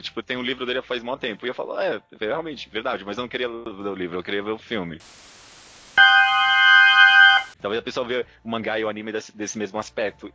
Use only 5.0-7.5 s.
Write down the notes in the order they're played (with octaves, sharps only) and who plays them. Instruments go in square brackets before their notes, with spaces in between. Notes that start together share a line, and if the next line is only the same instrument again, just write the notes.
[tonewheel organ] G5 C6 D#6 F#6 G6